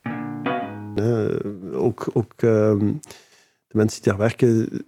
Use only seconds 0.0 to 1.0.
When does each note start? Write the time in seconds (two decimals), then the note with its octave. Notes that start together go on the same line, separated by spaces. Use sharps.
0.06 A#2 D3
0.46 B3 C#4 F#4 B4 D#5 F5
0.62 G#2